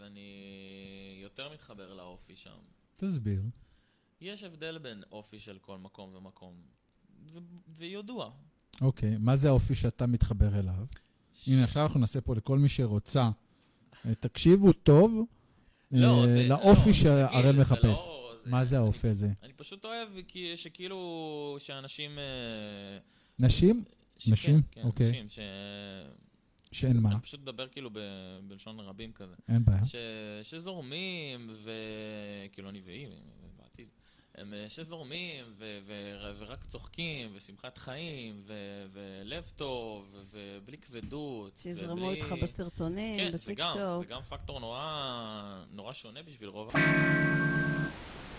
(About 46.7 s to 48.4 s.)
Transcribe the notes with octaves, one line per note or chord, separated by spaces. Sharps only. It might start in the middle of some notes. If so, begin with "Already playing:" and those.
D3 D#3 F3 A3 C#4 D#4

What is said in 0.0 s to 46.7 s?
אני יותר מתחבר לאופי שם. תסביר. יש הבדל בין אופי של כל מקום ומקום. זה, זה ידוע. אוקיי, מה זה האופי שאתה מתחבר אליו? הנה, עכשיו אנחנו נעשה פה לכל מי שרוצה. אה, תקשיבו טוב לא, אה, זה- זה לאופי לא, שהראל זה מחפש. לא- זה- מה זה האופי הזה? אני פשוט אוהב שכאילו, שאנשים... אה, נשים? נשים? כן, אוקיי. נשים, ש... שאין מה, אני פשוט מדבר כאילו ב... בלשון רבים כזה. אין בעיה. ש... שזורמים, וכאילו אני והיא, בעתיד, הם אה, שזורמים, ו... ו... ורק צוחקים, ושמחת חיים, ו... ולב טוב, ובלי כבדות. שיזרמו ובלי- איתך בסרטונים, כן, זה גם, בטיקטוק. זה גם פקטור נורא, נורא שונה בשביל רוב